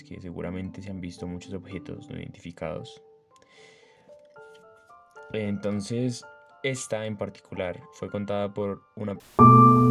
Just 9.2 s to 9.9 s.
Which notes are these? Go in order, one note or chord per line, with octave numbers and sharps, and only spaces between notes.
B2 A3 D6